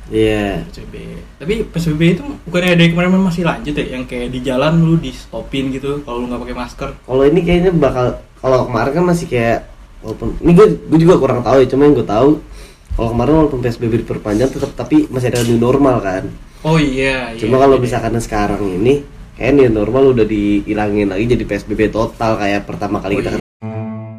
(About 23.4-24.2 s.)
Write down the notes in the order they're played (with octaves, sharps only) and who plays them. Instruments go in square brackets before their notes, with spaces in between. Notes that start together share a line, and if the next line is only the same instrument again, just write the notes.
[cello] A2